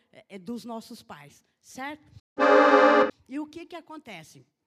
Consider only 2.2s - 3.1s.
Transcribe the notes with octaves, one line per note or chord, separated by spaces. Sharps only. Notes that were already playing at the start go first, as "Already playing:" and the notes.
A#3 C#4 D4 G#4 C5 D5